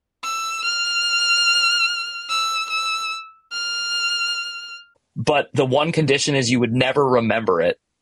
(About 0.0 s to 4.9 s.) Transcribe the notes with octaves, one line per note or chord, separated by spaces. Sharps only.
E6
F6
E6
E6
F6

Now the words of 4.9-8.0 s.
but the one condition is you would never remember it,